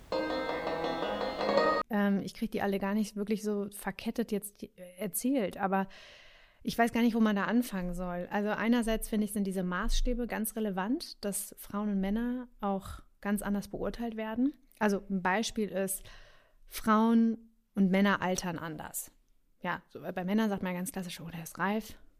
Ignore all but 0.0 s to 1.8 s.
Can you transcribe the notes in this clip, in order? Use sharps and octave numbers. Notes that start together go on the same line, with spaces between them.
D#4 C5
C4
E3
E3
C4
G#3
C4
G#3 C5
C#5
D#4 D#5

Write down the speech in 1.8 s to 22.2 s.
Ähm, ich kriege die alle gar nicht wirklich so verkettet jetzt erzählt, aber ich weiß gar nicht, wo man da anfangen soll. Also einerseits finde ich, sind diese Maßstäbe ganz relevant, dass Frauen und Männer auch ganz anders beurteilt werden. Also ein Beispiel ist, Frauen und Männer altern anders. Ja, so, bei Männern sagt man ganz klassisch, oh, der ist reif.